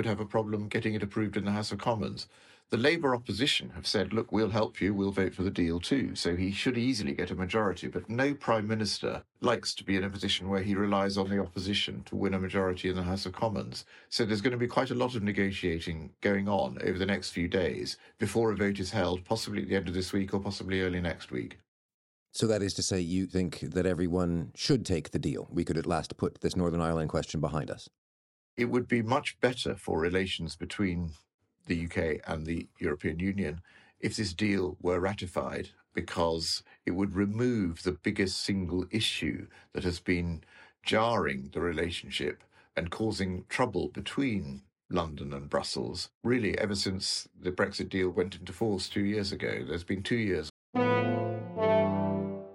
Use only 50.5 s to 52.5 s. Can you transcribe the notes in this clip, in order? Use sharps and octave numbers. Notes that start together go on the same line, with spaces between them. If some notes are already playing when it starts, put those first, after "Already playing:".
A2 F3 B3
G2 E3 G3 A3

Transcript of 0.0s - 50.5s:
have a problem getting it approved in the House of Commons. The Labour opposition have said, look, we'll help you, we'll vote for the deal too. So he should easily get a majority, but no Prime Minister likes to be in a position where he relies on the opposition to win a majority in the House of Commons. So there's going to be quite a lot of negotiating going on over the next few days before a vote is held, possibly at the end of this week or possibly early next week. So that is to say, you think that everyone should take the deal. We could at last put this Northern Ireland question behind us. It would be much better for relations between the UK and the European Union if this deal were ratified because it would remove the biggest single issue that has been jarring the relationship and causing trouble between London and Brussels. Really, ever since the Brexit deal went into force two years ago, there's been two years